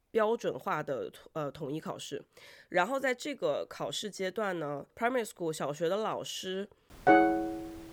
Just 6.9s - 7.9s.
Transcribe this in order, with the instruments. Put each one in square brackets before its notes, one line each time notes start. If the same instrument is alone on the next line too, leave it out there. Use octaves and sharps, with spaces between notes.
[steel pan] E4 G#4 C#5 F#5